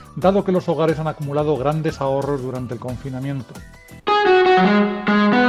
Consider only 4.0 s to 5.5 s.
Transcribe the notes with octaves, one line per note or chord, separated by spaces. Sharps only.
G#4
F#4
F#4
F#3
G#3
G#3
B3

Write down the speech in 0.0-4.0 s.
dado que los hogares han acumulado grandes ahorros durante el confinamiento.